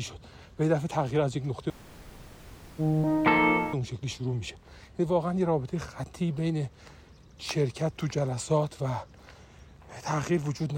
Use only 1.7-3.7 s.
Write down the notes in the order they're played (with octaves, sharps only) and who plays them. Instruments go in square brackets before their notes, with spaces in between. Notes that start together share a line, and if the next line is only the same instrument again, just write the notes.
[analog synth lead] D#3
D#4
[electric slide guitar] F3 A#3 A4